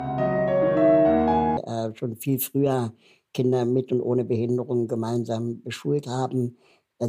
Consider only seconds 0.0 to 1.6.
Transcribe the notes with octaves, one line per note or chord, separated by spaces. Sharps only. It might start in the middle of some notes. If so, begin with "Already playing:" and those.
Already playing: C#2 C3 F#5
F#3 D#5
C#5
D#3
E5
D#2 F#5
G#5